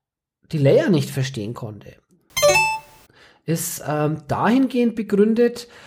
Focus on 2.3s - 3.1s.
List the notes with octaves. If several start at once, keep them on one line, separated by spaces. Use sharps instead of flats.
C6
D5
F#4
A5